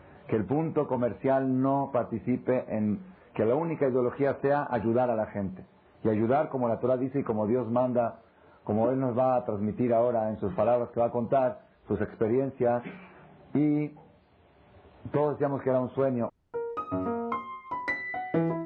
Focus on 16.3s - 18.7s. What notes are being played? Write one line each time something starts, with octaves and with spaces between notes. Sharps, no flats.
A#4
D#6
F#2
A#3
C6
B5
B6
F#5
E3
E4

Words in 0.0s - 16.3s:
Que el punto comercial no participe en que la única ideología sea ayudar a la gente. Y ayudar como la Torah dice y como Dios manda, como Él nos va a transmitir ahora en sus palabras que va a contar, sus experiencias. Y todos decíamos que era un sueño.